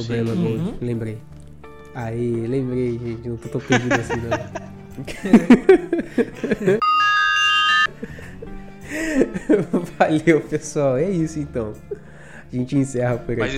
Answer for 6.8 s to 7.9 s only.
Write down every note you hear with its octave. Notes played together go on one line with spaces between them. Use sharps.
D#6
G#6
G6
F7
G7
A6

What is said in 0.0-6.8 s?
Brema Uhum. Lembrei. Aí, lembrei, gente. Não tô tão perdido assim, não.